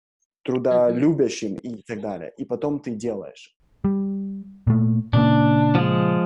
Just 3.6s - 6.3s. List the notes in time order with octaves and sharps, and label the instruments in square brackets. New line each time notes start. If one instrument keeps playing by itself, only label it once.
[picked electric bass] G3
A#2 A3
[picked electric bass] A#2 C#3 A#3 [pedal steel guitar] D4
[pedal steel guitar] F3 G#3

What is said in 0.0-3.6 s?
трудолюбящим и так далее. И потом ты делаешь.